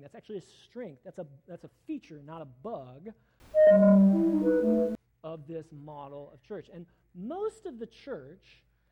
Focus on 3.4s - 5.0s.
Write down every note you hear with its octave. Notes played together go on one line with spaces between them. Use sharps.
D#5
G3
E4
D#4
B4
A3